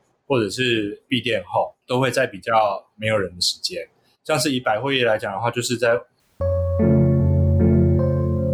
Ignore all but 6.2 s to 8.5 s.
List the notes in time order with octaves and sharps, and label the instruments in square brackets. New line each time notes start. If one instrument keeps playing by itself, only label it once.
[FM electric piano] F2 C#5
C#3 F3 A3
F2
C#3 F3 A3
F2 C5
C#3